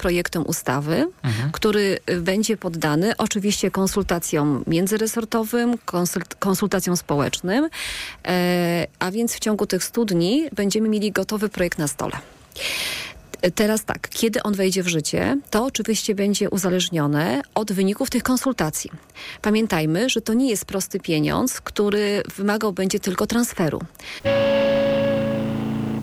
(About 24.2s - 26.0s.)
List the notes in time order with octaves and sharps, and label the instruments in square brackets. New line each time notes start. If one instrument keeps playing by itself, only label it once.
[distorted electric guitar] A2 C#3 [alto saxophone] C#5